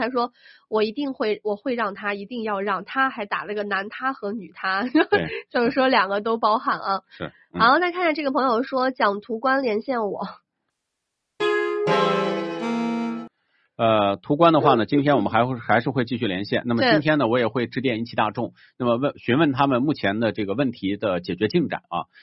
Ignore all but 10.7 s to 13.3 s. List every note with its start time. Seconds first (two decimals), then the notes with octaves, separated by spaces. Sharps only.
11.40 F4 G#4
11.87 E3 G3 A3 C4
12.61 A#3